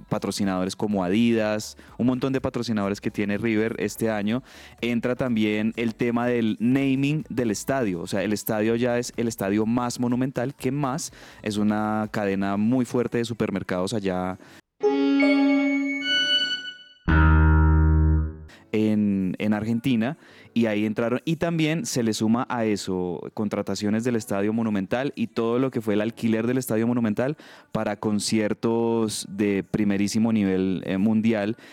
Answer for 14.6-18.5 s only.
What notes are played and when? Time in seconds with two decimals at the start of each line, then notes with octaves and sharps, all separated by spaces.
14.83 C#4 G#4
15.20 D5 C#7
16.04 F#6
17.08 D#2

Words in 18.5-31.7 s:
en, en Argentina y ahí entraron y también se le suma a eso contrataciones del Estadio Monumental y todo lo que fue el alquiler del Estadio Monumental para conciertos de primerísimo nivel eh, mundial